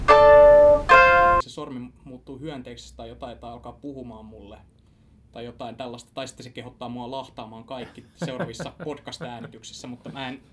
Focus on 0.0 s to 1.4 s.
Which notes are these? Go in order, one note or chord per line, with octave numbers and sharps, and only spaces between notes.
D4 A4 D5 A5
F4 C5 F5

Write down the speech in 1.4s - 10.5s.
se sormi muuttuu hyönteiksi tai jotain, tai alkaa puhumaan mulle tai jotain tällaista, tai sitten se kehottaa mua lahtaamaan kaikki seuraavissa podcast-äänityksissä, mutta mä en,